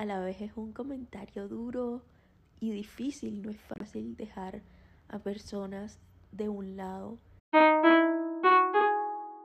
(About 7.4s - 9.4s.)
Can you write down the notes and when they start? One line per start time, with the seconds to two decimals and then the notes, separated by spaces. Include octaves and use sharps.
7.53 D#4
7.84 E4
8.44 F#4
8.73 G#4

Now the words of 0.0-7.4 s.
la vez es un comentario duro y difícil, no es fácil dejar a personas de un lado